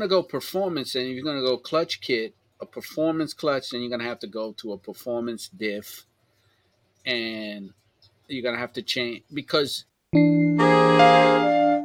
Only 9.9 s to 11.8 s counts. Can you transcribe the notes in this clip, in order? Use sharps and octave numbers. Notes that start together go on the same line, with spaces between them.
E3 D4 C7
A#3 G4 G#4 C5
F5
D5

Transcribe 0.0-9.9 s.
to go performance and you're going to go clutch kit, a performance clutch, then you're going to have to go to a performance diff and you're going to have to change because